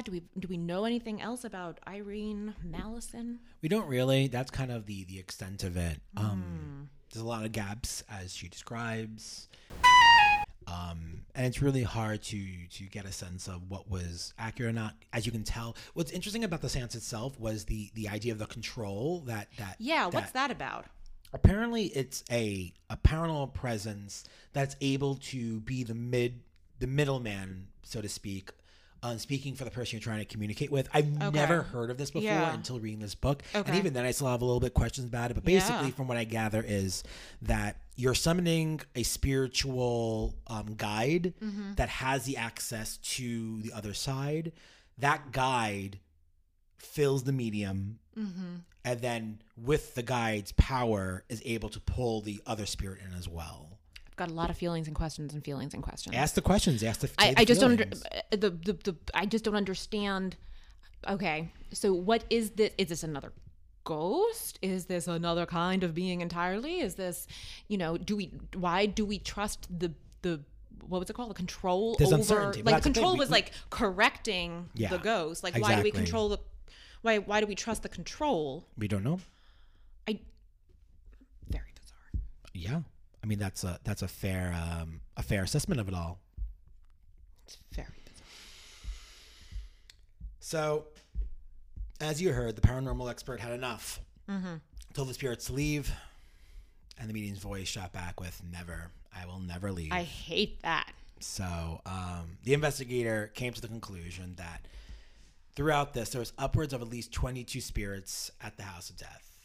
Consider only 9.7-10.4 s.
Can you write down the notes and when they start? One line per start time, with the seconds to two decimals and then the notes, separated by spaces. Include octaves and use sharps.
9.84 B5
10.01 A#5
10.19 G#5